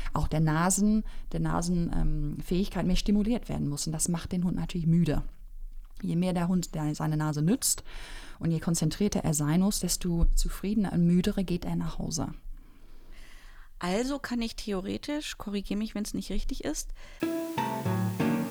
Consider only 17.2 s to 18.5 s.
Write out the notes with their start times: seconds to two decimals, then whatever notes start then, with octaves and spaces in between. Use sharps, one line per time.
17.23 E4
17.57 C2 C3 A3 B4 A5 A#5
17.85 A2 F#3
18.20 D#3 F#3 A#3 C#4 D4